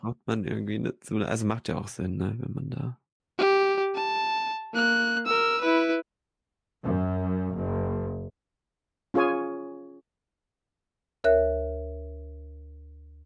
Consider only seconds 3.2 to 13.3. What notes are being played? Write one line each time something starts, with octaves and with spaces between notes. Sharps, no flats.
G4
A5
A#3 F#6
A#4 E6
E4 B4
F#2
F#1
C#4 F4 G#4 C#5 G#5
D2 A#4 C#5 E5 F#6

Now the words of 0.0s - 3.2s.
braucht man irgendwie eine, also macht ja auch Sinn, ne, wenn man da